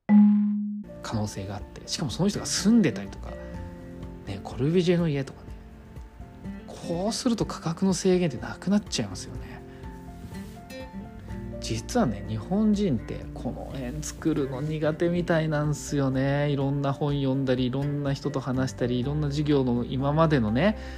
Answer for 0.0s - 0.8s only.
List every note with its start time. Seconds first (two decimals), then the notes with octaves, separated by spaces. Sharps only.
0.09 G#3